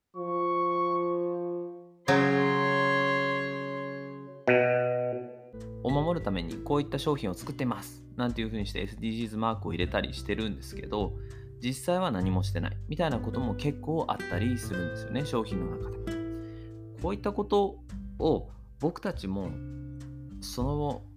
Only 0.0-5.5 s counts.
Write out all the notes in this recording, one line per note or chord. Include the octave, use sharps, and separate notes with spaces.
F3 C#6
C#3 F#3 C#5 C6
B2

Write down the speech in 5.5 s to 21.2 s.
を守るためにこういった商品を作ってますなんていうふうにして SDGs マークを入れたりしてるんですけど 実際は何もしてないみたいなことも結構あったりするんですよね商品の中でこういったことを僕たちもその